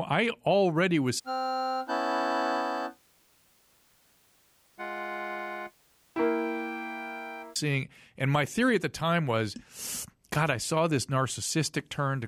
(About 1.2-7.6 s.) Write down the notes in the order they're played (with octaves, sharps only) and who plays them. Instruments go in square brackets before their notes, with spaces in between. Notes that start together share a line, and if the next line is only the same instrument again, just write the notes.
[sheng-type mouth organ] C4 F6
B3 C#4 E4 A5 F#6 G6
[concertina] G#3 F4 F#5
[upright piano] A#3 E4 [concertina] G5